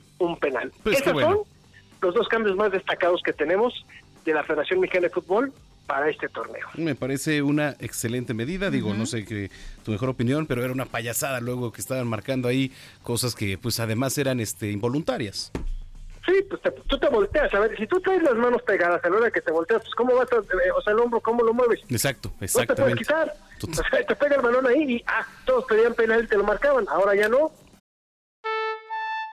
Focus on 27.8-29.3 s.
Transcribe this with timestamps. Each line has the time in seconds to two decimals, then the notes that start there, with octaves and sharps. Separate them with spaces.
28.45 A4
28.90 A5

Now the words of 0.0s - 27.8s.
un penal. Pues Esos bueno. son los dos cambios más destacados que tenemos de la Federación Mexicana de Fútbol para este torneo. Me parece una excelente medida, digo, no sé qué tu mejor opinión, pero era una payasada luego que estaban marcando ahí cosas que pues además eran este involuntarias. Sí, pues te- tú te volteas, a ver, si tú traes las manos pegadas a la hora que te volteas, pues cómo vas a, eh, o sea, el hombro, cómo lo mueves. Exacto, No te puedes exactamente. quitar. O sea, te pega el balón ahí y, ah, todos pedían penal y te lo marcaban, ahora ya no.